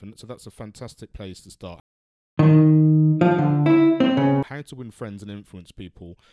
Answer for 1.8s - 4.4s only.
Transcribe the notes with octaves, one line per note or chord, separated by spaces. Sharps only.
D#3
F3
D3
E4
C4
C#3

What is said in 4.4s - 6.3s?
How to Win Friends and Influence People